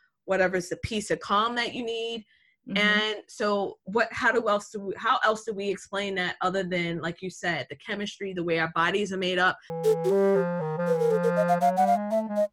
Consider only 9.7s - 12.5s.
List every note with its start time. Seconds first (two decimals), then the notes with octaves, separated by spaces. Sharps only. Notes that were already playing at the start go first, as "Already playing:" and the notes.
Already playing: E3
9.84 A4
10.04 F#4
10.09 G3 G4
10.35 F3
10.61 D#3
10.78 F3
10.87 B4
10.94 E3
10.99 A#4
11.11 F3 A4
11.24 A#4
11.37 D#5
11.49 F5
11.61 F#3 F5
11.77 G3 F#5
11.87 F5
11.95 G#3
12.11 A3 E5
12.29 G#3
12.36 D#5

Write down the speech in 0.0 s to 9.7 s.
whatever it's the peace of calm that you need. Mm-hmm. And so what how do else do we, how else do we explain that other than like you said, the chemistry, the way our bodies are made up.